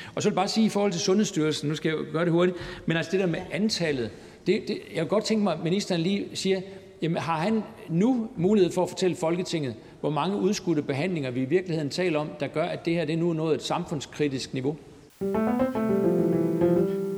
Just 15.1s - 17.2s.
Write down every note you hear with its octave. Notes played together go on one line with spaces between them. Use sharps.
G3
A3
B3
C4
A3
G3
F3
E3
E3
F3
G3